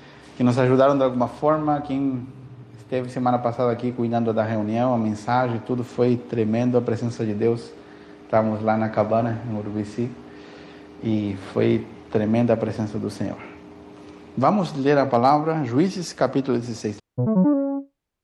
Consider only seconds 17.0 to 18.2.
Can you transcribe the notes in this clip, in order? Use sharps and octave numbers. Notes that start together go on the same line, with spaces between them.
B2
A3
F#3
D4
C#4